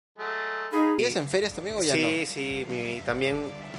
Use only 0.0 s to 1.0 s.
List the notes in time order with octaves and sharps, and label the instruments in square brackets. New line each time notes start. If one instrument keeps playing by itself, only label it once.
[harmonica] F#3 G#3 A3
[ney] D#4 [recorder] G#4 [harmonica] F5 B5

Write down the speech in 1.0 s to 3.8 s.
¿Sigues en ferias también o ya sí, sí, mi- también